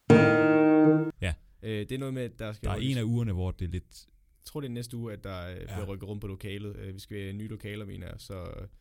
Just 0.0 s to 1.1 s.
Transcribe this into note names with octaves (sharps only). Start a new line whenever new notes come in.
D#3